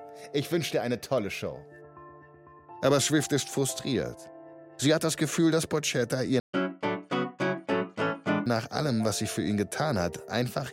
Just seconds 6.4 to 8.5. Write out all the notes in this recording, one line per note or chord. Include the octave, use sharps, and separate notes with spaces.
F#3 C#4 E4
A2 F#3 A3 D4
C#3 F#3 B3 F#4
C#3 F#3 C#4 E4
A2 F#3 A3 C#4
A2 E3 A3 C#4
A2 E3 G#3 D4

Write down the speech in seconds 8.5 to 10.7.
nach allem, was sie für ihn getan hat, einfach